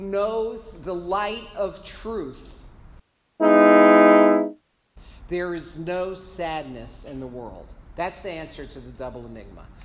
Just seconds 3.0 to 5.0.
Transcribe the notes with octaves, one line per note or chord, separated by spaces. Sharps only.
G#3 B3 D#4 E4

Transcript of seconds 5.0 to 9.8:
there is no sadness in the world. That's the answer to the double enigma.